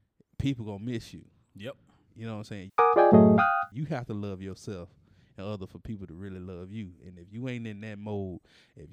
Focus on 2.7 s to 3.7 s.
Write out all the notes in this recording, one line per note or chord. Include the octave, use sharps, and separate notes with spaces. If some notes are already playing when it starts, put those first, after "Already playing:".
A#4 F#5 G#5 D6 D#6
F4 G#4 D5 D#5 G5 G#5
F#2 A2 F#3 A3 G#4 D#5
F5 G5 D#6 F6 F#6